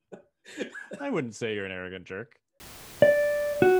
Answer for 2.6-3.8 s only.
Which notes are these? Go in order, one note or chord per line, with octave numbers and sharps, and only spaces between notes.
D5
F#4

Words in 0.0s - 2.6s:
I wouldn't say you're an arrogant jerk.